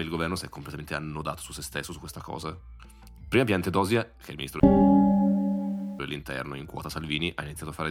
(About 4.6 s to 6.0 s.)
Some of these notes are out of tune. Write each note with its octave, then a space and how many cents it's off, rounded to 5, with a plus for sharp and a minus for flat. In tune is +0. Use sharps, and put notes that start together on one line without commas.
G3 +15 C#4 +15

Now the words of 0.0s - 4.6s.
il governo si è completamente annodato su se stesso su questa cosa. Prima Piantedosia, che è il ministro